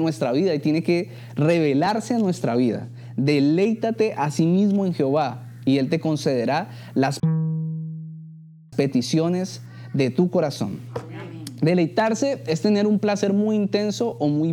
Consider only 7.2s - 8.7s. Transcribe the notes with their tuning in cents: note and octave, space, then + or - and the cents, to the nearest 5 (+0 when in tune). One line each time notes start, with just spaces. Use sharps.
D#3 +40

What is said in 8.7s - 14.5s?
peticiones de tu corazón. Deleitarse es tener un placer muy intenso o muy